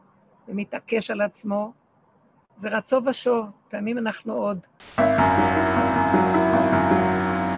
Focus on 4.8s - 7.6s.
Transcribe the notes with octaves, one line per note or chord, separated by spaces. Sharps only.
G#1 E5
F#2
F#3
E4
G#1
F#2
F#3
E4
G#1
F#2
F#3